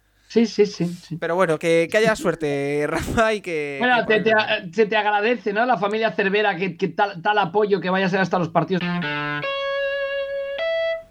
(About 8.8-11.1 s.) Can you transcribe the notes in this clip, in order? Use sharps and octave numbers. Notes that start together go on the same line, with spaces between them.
F3
D3
C#5
E5